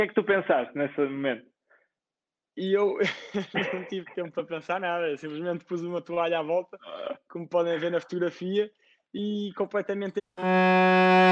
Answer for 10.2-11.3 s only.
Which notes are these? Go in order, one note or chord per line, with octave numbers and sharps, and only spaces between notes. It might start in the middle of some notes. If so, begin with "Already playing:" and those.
F#3